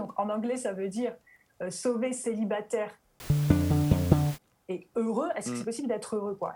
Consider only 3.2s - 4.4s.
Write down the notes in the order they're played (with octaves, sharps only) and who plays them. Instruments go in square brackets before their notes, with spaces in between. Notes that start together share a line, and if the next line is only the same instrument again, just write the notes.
[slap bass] D3
F2 D4
D3
F2
D3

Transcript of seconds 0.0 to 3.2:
Donc en anglais, ça veut dire sauver célibataire